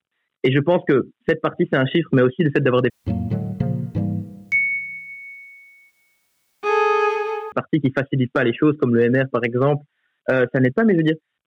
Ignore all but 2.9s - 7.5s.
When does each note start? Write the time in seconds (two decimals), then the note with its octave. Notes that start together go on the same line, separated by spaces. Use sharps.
3.06 F2 A2 F#3 A#3
3.30 A2 D3 F#3 G#3
3.60 A#2 C#3 F3 A#3
3.95 G#2 E3 G3 A#3
4.52 C#7
6.64 G#4 A4